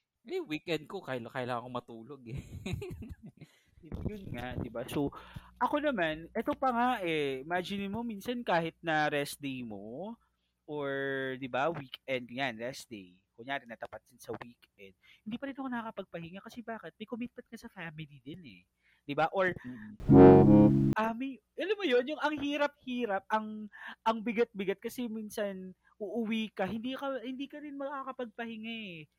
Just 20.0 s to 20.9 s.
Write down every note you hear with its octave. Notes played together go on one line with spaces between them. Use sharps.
F#2 C#3 G#3 C#4 E4
G#2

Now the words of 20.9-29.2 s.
ah, may, alam mo yun, yung ang hirap-hirap, ang, ang bigat-bigat kasi minsan, uuwi ka, hindi ka, hindi ka rin makakapagpahinga eh.